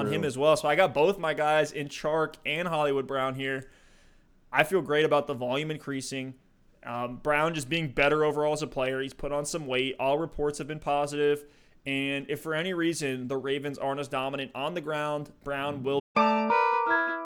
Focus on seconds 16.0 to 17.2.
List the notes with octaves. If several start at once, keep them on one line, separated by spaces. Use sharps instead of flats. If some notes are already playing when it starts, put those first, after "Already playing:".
A3 D5 A5 A#5 D6
A#4 B4
E4 F6 G#6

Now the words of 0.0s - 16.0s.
on him as well. So I got both my guys in Chark and Hollywood Brown here. I feel great about the volume increasing. Um, Brown just being better overall as a player. He's put on some weight. All reports have been positive. And if for any reason the Ravens aren't as dominant on the ground, Brown will